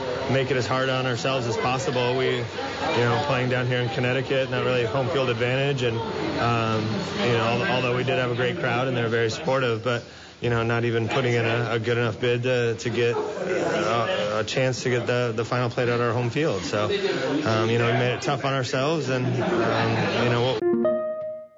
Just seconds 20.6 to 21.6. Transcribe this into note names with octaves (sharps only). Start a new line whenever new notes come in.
F4
A#3
D#5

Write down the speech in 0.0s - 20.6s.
make it as hard on ourselves as possible. We, you know, playing down here in Connecticut, not really home field advantage, and um, you know, although we did have a great crowd and they're very supportive, but you know, not even putting in a, a good enough bid to, to get a, a, chance to get the, the final played at our home field. So, um, you know, we made it tough on ourselves, and um, you know, we'll,